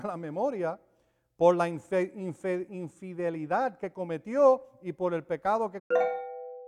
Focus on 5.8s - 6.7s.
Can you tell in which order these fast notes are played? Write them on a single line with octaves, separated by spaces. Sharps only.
B4 E5 G5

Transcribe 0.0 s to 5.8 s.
a la memoria por la infidelidad que cometió y por el pecado que